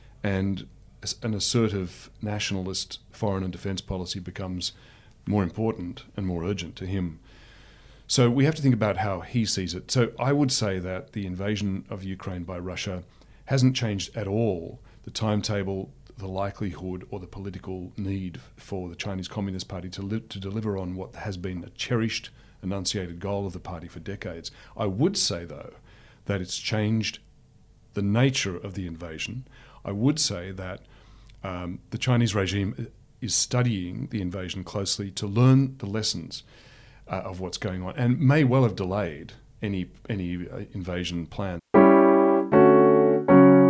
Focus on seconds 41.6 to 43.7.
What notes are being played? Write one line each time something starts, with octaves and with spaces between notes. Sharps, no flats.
G3 C#4 E4 G4
D3 A3 C#4 F#4
C#3 F#3 C#4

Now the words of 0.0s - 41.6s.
And an assertive nationalist foreign and defence policy becomes more important and more urgent to him. So we have to think about how he sees it. So I would say that the invasion of Ukraine by Russia hasn't changed at all the timetable, the likelihood, or the political need for the Chinese Communist Party to, li- to deliver on what has been a cherished, enunciated goal of the party for decades. I would say, though, that it's changed the nature of the invasion. I would say that um, the Chinese regime is studying the invasion closely to learn the lessons uh, of what's going on, and may well have delayed any any uh, invasion plan